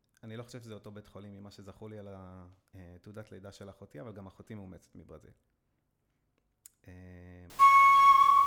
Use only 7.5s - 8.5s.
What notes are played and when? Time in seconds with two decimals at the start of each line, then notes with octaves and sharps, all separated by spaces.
7.59 C#6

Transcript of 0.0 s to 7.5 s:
אני לא חושב שזה אותו בית חולים ממה שזכור לי על התעודת לידה של אחותי, אבל גם אחותי מאומצת מברזיל. אה,